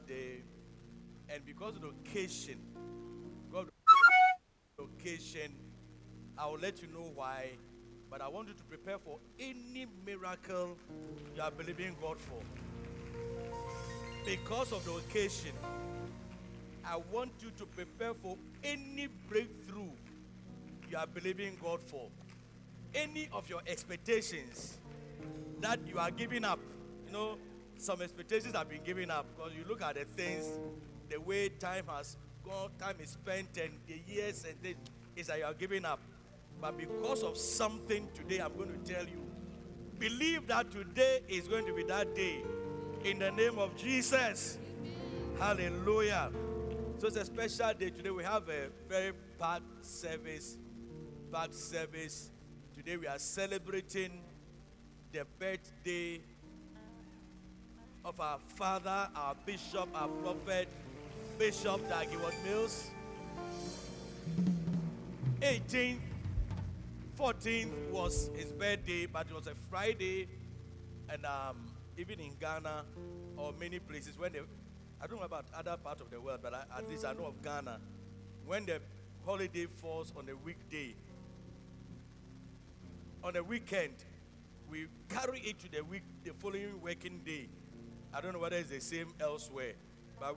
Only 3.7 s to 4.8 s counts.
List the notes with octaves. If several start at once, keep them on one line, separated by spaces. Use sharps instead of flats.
E6
C#6
F6
F#5